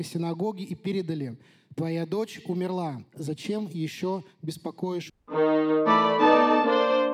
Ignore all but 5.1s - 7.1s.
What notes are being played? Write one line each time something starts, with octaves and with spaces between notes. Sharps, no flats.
D#3 D#4
E3 A3 D5 B5
B3 D#4 A4 D5 A5
A#3 D4 C5 D5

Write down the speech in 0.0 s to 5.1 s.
синагоги и передали, «Твоя дочь умерла. Зачем еще беспокоишь